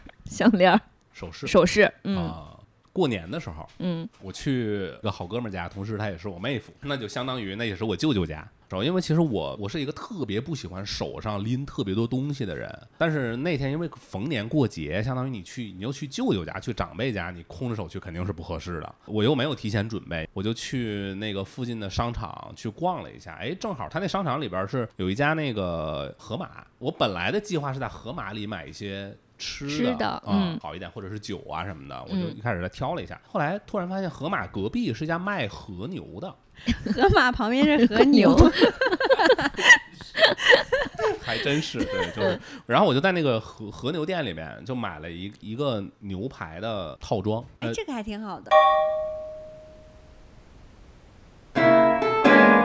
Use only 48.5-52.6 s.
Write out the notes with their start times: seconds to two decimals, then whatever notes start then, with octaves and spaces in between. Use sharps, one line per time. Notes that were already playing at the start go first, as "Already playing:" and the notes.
48.51 D#5 G5 C#6 D6
51.55 C#3 A#3 E4
52.02 A4
52.24 E3 G#3 A#3 B3 C#4 D4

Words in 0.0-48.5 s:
项链、首饰首饰，嗯、啊。过年的时候，嗯我去个好哥们儿家，同时他也是我妹夫，那就相当于那也是我舅舅家。知道因为其实我我是一个特别不喜欢手上拎特别多东西的人，但是那天因为逢年过节，相当于你去你又去舅舅家、去长辈家，你空着手去肯定是不合适的。我又没有提前准备，我就去那个附近的商场去逛了一下。哎，正好他那商场里边是有一家那个盒马，我本来的计划是在盒马里买一些。吃吃的啊、嗯。好一点，或者是酒啊什么的，我就嗯一开始在挑了一下，后来突然发现河马隔壁是一家卖和牛的，河马旁边是和牛，还真是对，就是，然后我就在那个和和牛店里面就买了一一个牛排的套装，呃，，哎这个还挺好的。